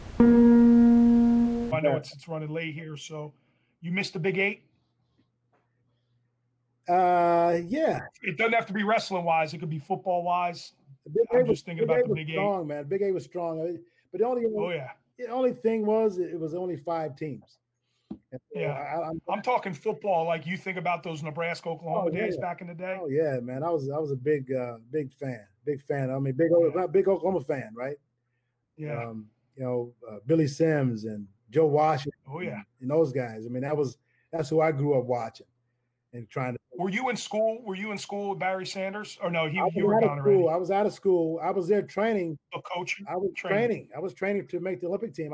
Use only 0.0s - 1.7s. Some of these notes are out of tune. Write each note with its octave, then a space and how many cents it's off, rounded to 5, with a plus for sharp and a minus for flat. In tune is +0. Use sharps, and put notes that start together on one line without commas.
A#3 +20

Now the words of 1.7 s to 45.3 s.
I know it's it's running late here, so You missed the Big Eight. Uh, yeah. It doesn't have to be wrestling wise. It could be football wise. Big I'm just thinking about the Big strong, Eight. man. Big Eight was strong, but the only oh yeah, the only thing was it was only five teams. Yeah, I, am I'm, I'm talking football. Like you think about those Nebraska Oklahoma oh, days back in the day. Oh yeah, man. I was I was a big uh, big fan, big fan. I mean, big yeah. big Oklahoma fan, right? Yeah. Um, you know, uh, Billy Sims and Joe Washington. Oh yeah, and, and those guys. I mean, that was that's who I grew up watching and trying to. Were you in school? Were you in school with Barry Sanders? Or no, he you were gone already. I was out of school. I was there training. Oh, coaching. I was training. training. I was training to make the Olympic team.